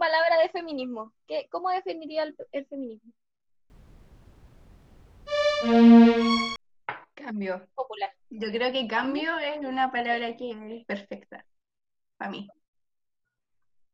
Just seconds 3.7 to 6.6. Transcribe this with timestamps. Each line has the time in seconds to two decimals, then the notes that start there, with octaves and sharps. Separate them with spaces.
5.25 D5
5.60 A#3
6.16 C#6